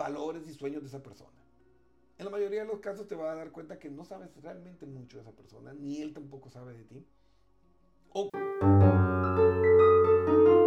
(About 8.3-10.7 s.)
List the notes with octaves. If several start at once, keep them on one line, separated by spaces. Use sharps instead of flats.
G4
G2
F#2
E6
A4
B6
D#6
A4
D#4
F4